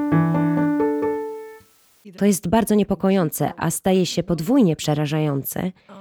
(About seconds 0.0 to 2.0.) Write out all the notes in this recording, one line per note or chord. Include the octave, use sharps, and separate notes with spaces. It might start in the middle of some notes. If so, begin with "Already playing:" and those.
Already playing: D4
E3
D4
D4
A4
A4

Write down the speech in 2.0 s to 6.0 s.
To jest bardzo niepokojące, a staje się podwójnie przerażające,